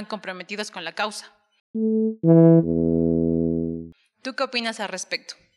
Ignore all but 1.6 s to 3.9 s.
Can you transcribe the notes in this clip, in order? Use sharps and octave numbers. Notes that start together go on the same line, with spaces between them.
A3
E3
E2